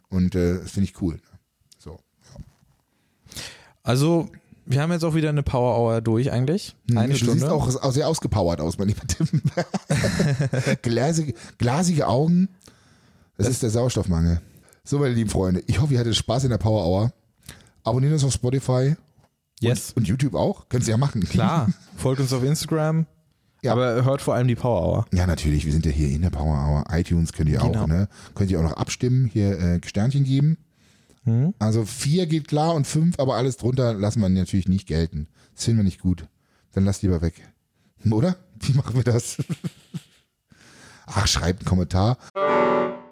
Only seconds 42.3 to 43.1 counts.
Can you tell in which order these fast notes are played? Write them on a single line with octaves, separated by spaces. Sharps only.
G3 D3 B2 E2 F#3